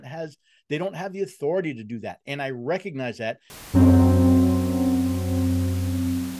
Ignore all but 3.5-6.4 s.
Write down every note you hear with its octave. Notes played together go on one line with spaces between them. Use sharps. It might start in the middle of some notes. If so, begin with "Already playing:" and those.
F#2 F#3 C4